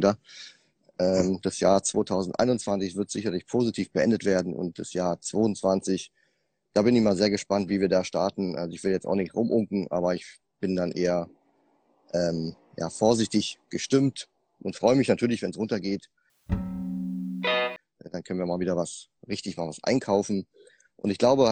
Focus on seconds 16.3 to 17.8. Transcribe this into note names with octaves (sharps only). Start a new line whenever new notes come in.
F#3 C4
B4 D#5